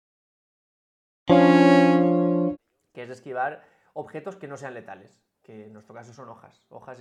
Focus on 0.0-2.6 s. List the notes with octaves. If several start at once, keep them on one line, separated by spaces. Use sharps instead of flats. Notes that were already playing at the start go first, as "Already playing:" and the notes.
F3 C#4 D4 C#5 F5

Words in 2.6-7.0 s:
que es esquivar objetos que no sean letales, que en nuestro caso son hojas, hojas